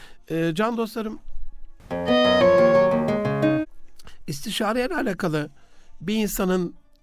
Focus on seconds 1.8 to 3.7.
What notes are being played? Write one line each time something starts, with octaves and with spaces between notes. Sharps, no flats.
F2
B3 D#5
F#2
F3 C#5
D#2
F#3
D#2
G#3
C#3
D#4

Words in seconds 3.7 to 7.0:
istişareyle alakalı bir insanın